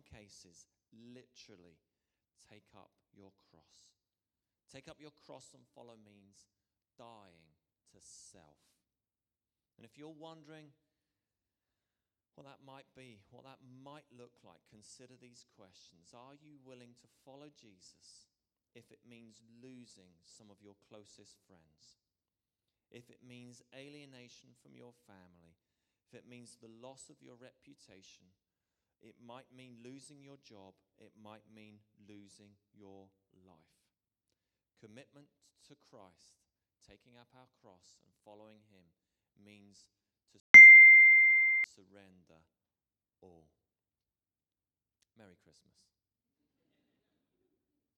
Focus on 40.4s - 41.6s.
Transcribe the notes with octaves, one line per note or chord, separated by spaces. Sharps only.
C7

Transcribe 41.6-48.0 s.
surrender all. Merry Christmas.